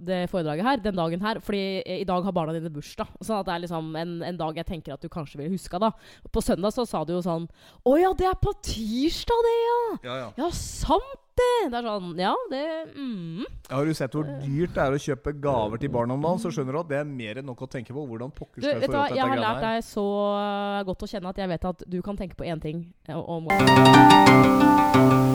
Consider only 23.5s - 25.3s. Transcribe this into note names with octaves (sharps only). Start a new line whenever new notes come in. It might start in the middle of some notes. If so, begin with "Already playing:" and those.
Already playing: G3 C6
C3
A#5
C3
A#5
D4 G5
G3 A#5
C3 C6
C3
D4
G3
C3
C3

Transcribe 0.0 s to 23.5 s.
det, foredraget her den dagen her. Fordi i dag har barna dine bursdag. Sånn at det er liksom en, en dag jeg tenker at du kanskje ville huska, da. På søndag så sa du jo sånn Å ja, det er på tirsdag, det, ja! Ja, ja. ja sant det! Er sånn Ja, det mm. Har du sett hvor dyrt det er å kjøpe gaver til barn om dagen, så skjønner du at det er mer enn nok å tenke på. Hvordan pokker Du, skal vet jeg du hva, jeg har lært deg så godt å kjenne at jeg vet at du kan tenke på én ting eh, om